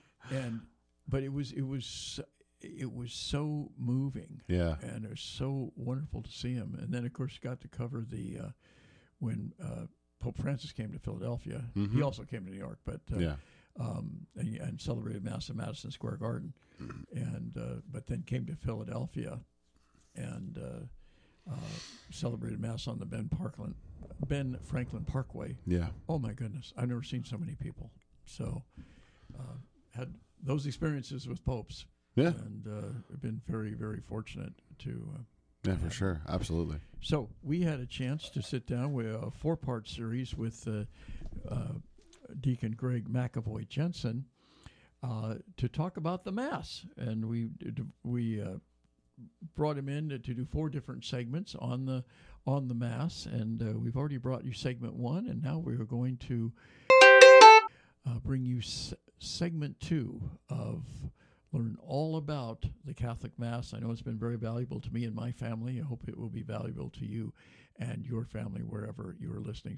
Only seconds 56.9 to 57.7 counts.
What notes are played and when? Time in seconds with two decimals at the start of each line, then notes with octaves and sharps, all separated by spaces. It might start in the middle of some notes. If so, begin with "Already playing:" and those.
Already playing: C5
57.01 G4
57.21 C5
57.41 A4